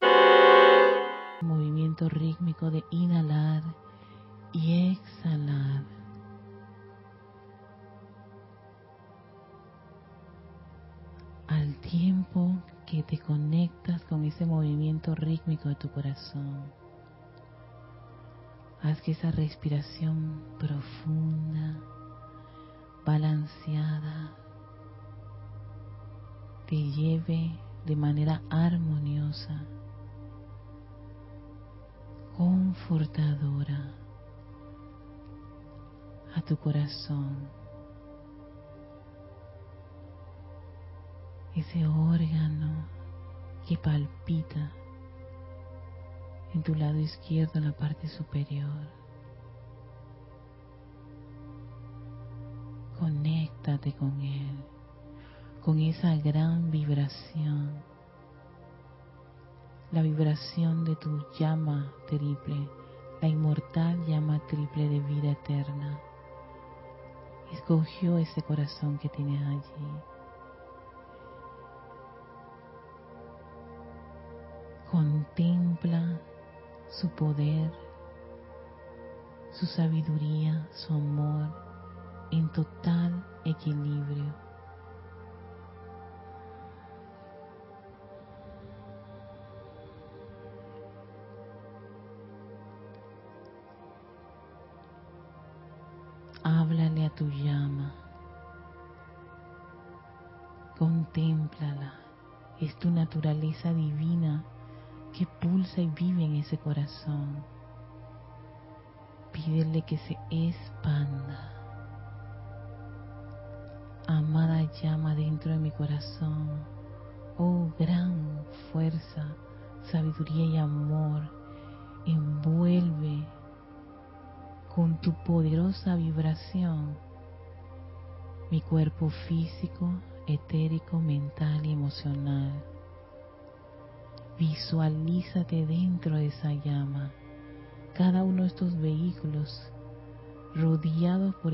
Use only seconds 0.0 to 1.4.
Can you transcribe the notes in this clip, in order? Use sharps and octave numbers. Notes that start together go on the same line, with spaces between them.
G#3 B3 C#4 F#4 G4 C5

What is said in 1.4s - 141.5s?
movimiento rítmico de inhalar y exhalar. Al tiempo que te conectas con ese movimiento rítmico de tu corazón, haz que esa respiración profunda, balanceada, te lleve de manera armoniosa, confortadora a tu corazón. Ese órgano que palpita en tu lado izquierdo en la parte superior. Conéctate con él, con esa gran vibración, la vibración de tu llama triple, la inmortal llama triple de vida eterna escogió ese corazón que tienes allí. Contempla su poder, su sabiduría, su amor en total equilibrio. háblale a tu llama, contémplala, es tu naturaleza divina que pulsa y vive en ese corazón. Pídele que se expanda. Amada llama dentro de mi corazón, oh gran fuerza, sabiduría y amor, envuelve con tu poderosa vibración mi cuerpo físico, etérico, mental y emocional. Visualízate dentro de esa llama, cada uno de estos vehículos rodeados por